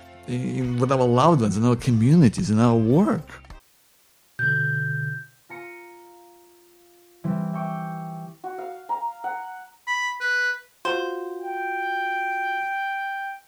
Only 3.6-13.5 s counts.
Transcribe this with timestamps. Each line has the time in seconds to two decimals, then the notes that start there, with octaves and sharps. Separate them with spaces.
4.39 B2 D3 G6
5.49 F4 A#5 C#7 D#7
7.24 E3 G3 C4
7.53 E5 G5 C#6 D6 G6
8.44 F#4
8.58 F5
8.89 A#5
9.24 F#5
9.87 B5
10.21 B4
10.85 F4 F#4 C5
11.39 G5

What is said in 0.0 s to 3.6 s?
in with our loved ones, in our communities, in our work,